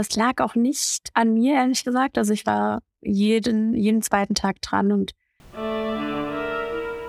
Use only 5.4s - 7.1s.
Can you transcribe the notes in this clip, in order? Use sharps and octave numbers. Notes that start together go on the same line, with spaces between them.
A3 D5 E5
D3
A#4 E5
E4